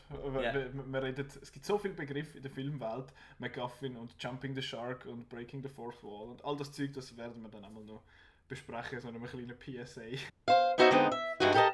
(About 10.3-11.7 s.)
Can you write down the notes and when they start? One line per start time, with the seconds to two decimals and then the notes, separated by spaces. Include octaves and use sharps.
10.48 C5 F5
10.78 B3 C#4 D#4 F#4 C5 E5
10.91 D3 G#3 B3 C4 D#4
11.12 E5
11.40 G2 E3 G#3 D#4 F#4
11.54 G4 A4 A#4 D#5 A5